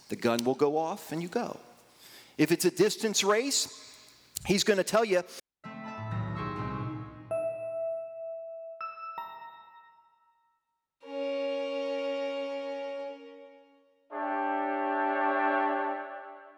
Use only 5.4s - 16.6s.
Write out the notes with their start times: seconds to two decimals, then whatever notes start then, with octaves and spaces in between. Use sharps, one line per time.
5.64 A3 C4 E5
5.84 E5 A5 B5
5.97 A2
6.11 D#1 B1 A#6
6.35 G4 G#4 C6 C#6 E6
6.56 C2 A#2 C4 D#4
7.31 E5
8.81 E6
9.18 A#5
11.06 C#4 A#4
14.13 D4 G4 C#5 E5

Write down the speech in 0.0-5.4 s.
The gun will go off and you go. If it's a distance race, He's going to tell you